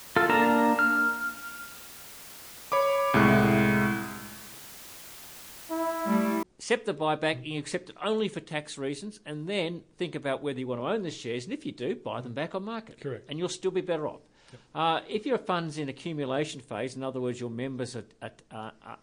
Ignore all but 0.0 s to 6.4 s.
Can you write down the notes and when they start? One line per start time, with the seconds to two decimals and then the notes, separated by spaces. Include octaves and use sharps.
0.16 F4 A4
0.29 A#3 D4 A#4 A5 A#5
0.79 F6
2.72 C#5 B5 D6
3.14 C2 A2 G#3 F#6
5.71 E4
6.06 G3 A3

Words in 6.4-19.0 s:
Accept the buyback, and you accept it only for tax reasons, and then think about whether you want to own the shares. And if you do, buy them back on market. Correct. And you'll still be better off. Uh, if your fund's in accumulation phase, in other words, your members are, are, are,